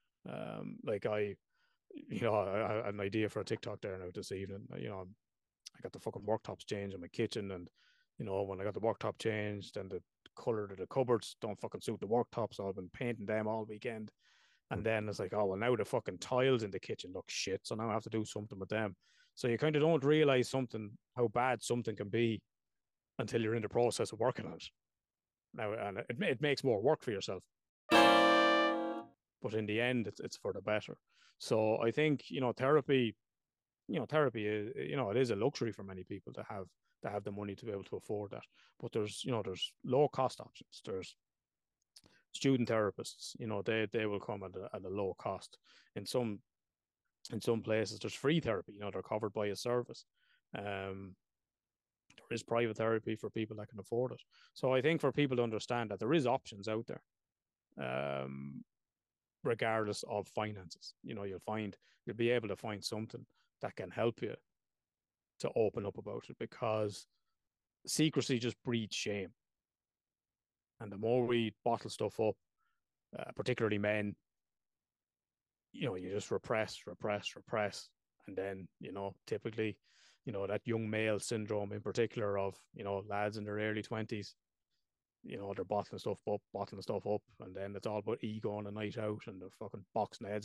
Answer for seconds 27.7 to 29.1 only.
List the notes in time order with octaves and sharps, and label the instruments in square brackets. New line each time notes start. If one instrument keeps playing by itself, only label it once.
[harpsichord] A#3 C#4 [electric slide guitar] E4 C5 [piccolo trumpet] D5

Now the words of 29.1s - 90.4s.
but in the end, it's it's for the better. So I think you know therapy, you know therapy is you know it is a luxury for many people to have to have the money to be able to afford that. But there's you know there's low cost options. There's student therapists, you know, they they will come at a, at a low cost. In some in some places, there's free therapy. You know, they're covered by a service. Um, there is private therapy for people that can afford it. So I think for people to understand that there is options out there, um, regardless of finances. You know, you'll find you'll be able to find something that can help you to open up about it because secrecy just breeds shame. And the more we bottle stuff up, uh, particularly men, you know, you just repress, repress, repress. And then, you know, typically, you know, that young male syndrome in particular of, you know, lads in their early 20s, you know, they're bottling stuff up, bottling stuff up. And then it's all about ego on a night out and they're fucking boxing heads